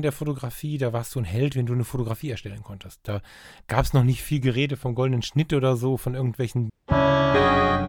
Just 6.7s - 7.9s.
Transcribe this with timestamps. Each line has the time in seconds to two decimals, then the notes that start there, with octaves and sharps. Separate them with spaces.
6.91 D2 C#3 C#4 D4 E4
7.34 F1 F#2 D4 F#4 G#4 D#5 G5